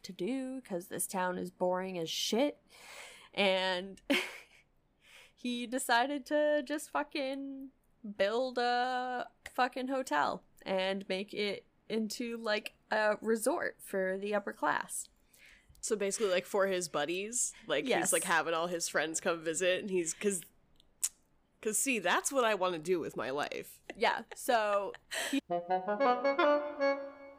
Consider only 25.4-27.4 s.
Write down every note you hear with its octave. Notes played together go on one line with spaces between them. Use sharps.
F3
F#3
G#3
C#4
B3
C#4
F4
D4
C#4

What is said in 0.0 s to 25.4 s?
to do because this town is boring as shit. And he decided to just fucking build a fucking hotel and make it into like a resort for the upper class. So basically, like for his buddies, like Yes. he's like having all his friends come visit, and he's because, because see, that's what I want to do with my life. Yeah. So he